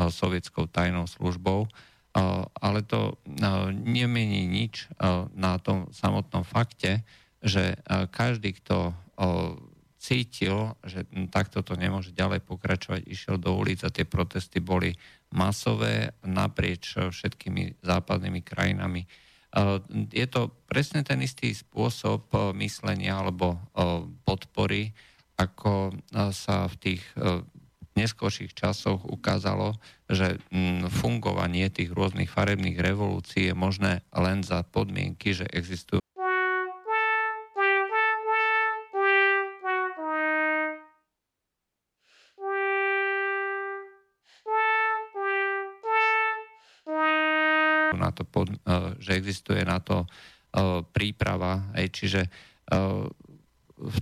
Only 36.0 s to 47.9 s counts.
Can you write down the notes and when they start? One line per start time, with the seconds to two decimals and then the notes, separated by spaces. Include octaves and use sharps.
36.18 F#4
36.87 A4
37.57 G4
37.91 A4
38.25 A4
38.94 G4
39.63 F#4
39.98 D#4
42.40 G4
44.47 A4
45.16 G4
45.85 A4
46.88 D#4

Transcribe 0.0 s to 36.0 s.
sovietskou tajnou službou, ale to nemení nič na tom samotnom fakte, že každý, kto cítil, že takto to nemôže ďalej pokračovať, išiel do ulic a tie protesty boli masové naprieč všetkými západnými krajinami. Je to presne ten istý spôsob myslenia alebo podpory, ako sa v tých neskôrších časoch ukázalo, že fungovanie tých rôznych farebných revolúcií je možné len za podmienky, že, existujú